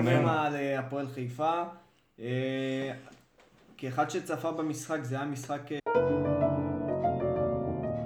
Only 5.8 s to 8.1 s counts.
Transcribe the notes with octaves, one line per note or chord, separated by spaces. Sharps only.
A#4
F#1 B4
D3
D3 D5
F#1 E5
D3
F#1
F#3 D#5
F1 F5
F#3 D5
D#2 D5
F1
D#2
A#2 D#5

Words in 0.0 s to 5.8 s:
ברוממה על אה, הפועל חיפה. כאחד שצפה במשחק, זה היה משחק